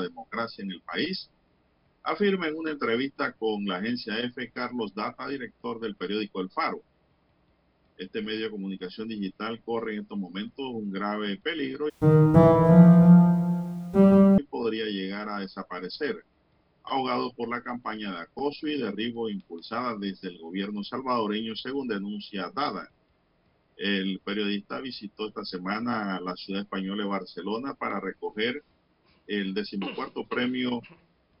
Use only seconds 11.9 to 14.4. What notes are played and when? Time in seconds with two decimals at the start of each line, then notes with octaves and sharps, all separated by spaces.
12.02 D#3
12.34 E3
12.66 F3
13.95 G3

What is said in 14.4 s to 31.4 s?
y podría llegar a desaparecer, ahogado por la campaña de acoso y derribo impulsada desde el gobierno salvadoreño, según denuncia Dada. El periodista visitó esta semana la ciudad española de Barcelona para recoger el decimocuarto premio